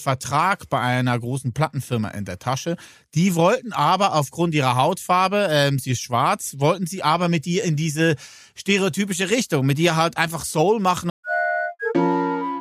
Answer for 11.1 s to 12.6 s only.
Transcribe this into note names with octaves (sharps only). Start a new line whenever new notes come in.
D#5 F5 F#6
A4 A#4 G#6
F3 C#4 A#4 A5 B5
B5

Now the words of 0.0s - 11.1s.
Vertrag bei einer großen Plattenfirma in der Tasche. Die wollten aber aufgrund ihrer Hautfarbe, ähm, sie ist schwarz, wollten sie aber mit ihr in diese stereotypische Richtung, mit ihr halt einfach Soul machen